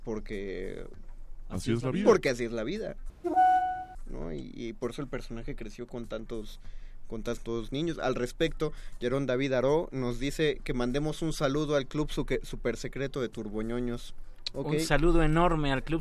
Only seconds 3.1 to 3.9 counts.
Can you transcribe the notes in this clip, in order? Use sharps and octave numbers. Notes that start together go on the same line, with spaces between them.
F4
D#4
F#5